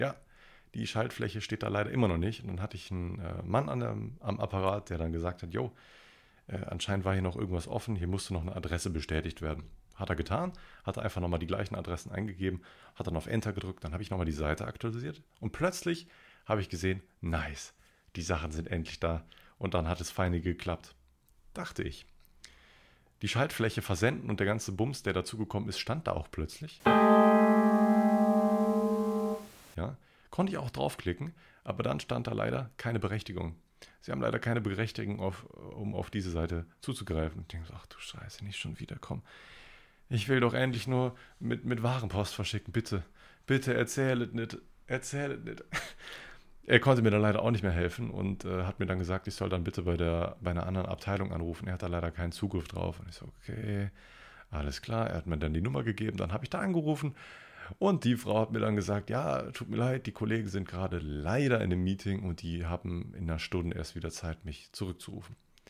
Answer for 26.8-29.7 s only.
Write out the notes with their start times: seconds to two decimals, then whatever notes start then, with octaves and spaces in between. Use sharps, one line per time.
26.86 G#3 A3 G4 D#5 G5